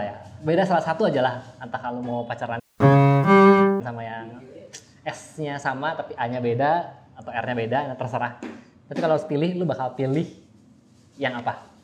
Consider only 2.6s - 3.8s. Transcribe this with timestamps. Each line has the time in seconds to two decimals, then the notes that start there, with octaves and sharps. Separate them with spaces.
2.80 C#3
3.26 G3